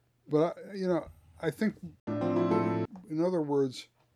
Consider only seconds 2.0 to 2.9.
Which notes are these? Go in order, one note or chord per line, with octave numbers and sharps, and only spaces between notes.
A2 D4
F3 C4
F3 E4
A2 A4
A2